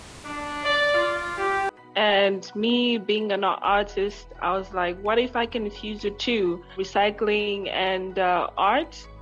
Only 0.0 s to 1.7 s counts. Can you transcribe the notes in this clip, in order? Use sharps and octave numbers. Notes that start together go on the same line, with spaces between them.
D4
D5
F4
G4